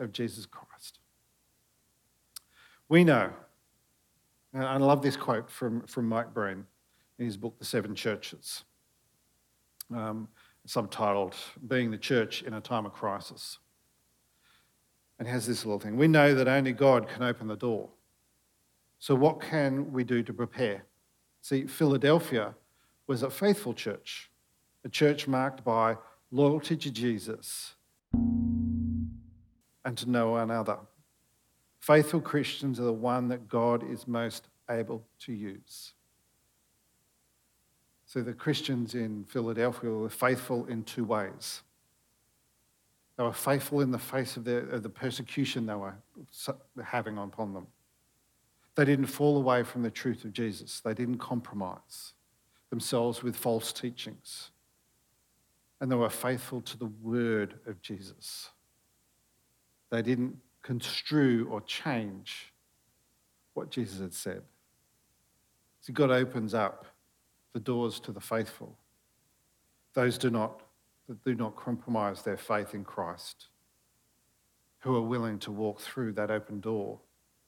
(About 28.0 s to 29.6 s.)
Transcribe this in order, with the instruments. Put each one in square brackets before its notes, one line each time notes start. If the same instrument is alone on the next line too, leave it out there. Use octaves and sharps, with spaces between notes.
[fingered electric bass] F1 A#1 A#3 C4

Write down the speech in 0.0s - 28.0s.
of Jesus Christ. We know, and I love this quote from, from Mike Breen in his book, The Seven Churches, um, subtitled Being the Church in a Time of Crisis. And has this little thing We know that only God can open the door. So, what can we do to prepare? See, Philadelphia was a faithful church, a church marked by loyalty to Jesus